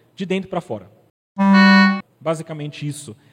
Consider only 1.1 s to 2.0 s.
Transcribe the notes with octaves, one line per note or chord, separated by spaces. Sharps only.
G3
F#4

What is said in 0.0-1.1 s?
de dentro para fora.